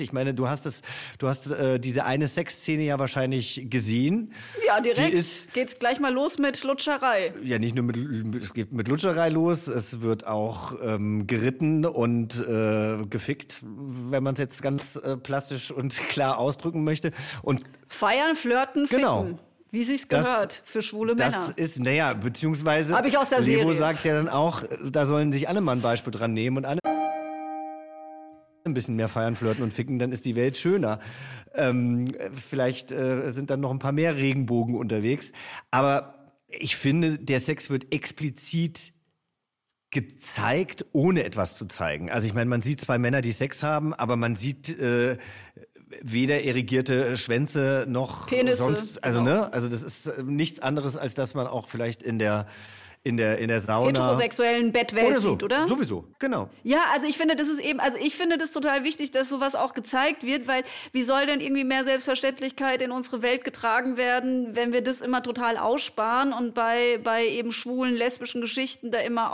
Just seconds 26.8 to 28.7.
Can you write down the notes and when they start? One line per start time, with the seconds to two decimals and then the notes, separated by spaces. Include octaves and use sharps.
26.84 D#4 G5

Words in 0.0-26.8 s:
Ich meine, du hast es, du hast äh, diese eine Sexszene ja wahrscheinlich gesehen. Ja, direkt Die ist, geht's gleich mal los mit Lutscherei. ja, nicht nur mit, es geht mit Lutscherei los, es wird auch ähm, geritten und äh, gefickt, wenn man es jetzt ganz äh, plastisch und klar ausdrücken möchte. Und Feiern, flirten, ficken. Genau. Wie sich's Das- gehört für schwule das Männer. ist, naja, beziehungsweise Hab ich aus der Levo Serie. sagt ja dann auch, da sollen sich alle mal ein Beispiel dran nehmen und alle